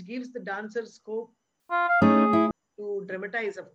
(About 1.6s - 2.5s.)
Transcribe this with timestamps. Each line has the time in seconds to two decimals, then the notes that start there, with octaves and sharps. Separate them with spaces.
1.71 F4
1.89 F5
2.02 A3 C#4 D#4 G#4
2.33 E4